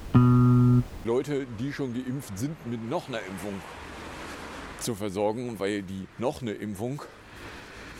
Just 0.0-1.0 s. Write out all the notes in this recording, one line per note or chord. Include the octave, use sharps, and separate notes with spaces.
B2